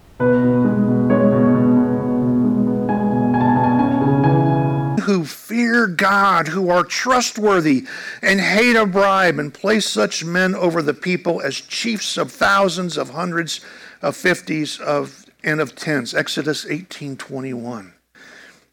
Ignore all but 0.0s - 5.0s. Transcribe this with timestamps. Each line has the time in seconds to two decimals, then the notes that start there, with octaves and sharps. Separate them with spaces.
0.19 B2 B4
0.43 B2
0.65 G#3
0.88 B2
1.10 G#3 C#5
1.32 B2
1.54 B2
1.76 B3
2.00 B2
2.22 B2
2.44 G#3
2.67 B3
2.89 G#3 G#5
3.12 B2
3.34 B2 G#5
3.41 A5
3.49 G#5
3.56 B2 A5
3.64 G#5
3.79 C#4 G#5
4.01 C#3
4.23 E3 G#5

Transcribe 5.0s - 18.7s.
who fear God, who are trustworthy and hate a bribe, and place such men over the people as chiefs of thousands, of hundreds, of fifties, of and of tens. Exodus 18:21.